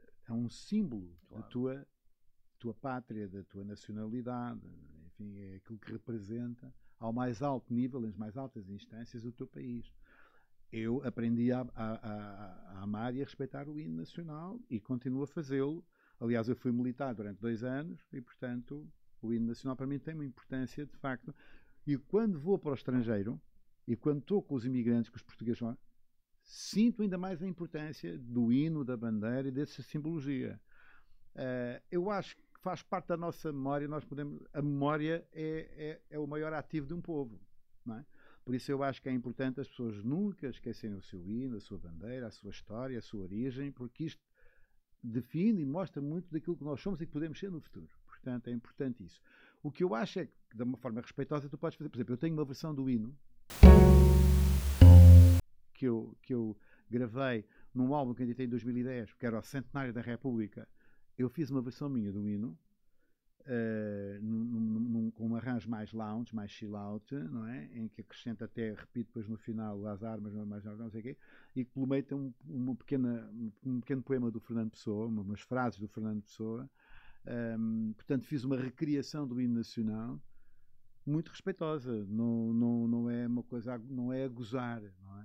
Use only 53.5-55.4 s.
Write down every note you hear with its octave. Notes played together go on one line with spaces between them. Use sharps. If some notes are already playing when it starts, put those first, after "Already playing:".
C#2 F#3
F2